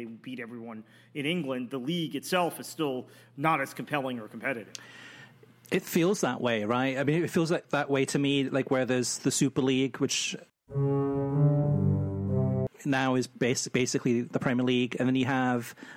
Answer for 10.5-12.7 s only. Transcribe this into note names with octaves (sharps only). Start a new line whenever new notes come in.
C#3
D3
G2
C3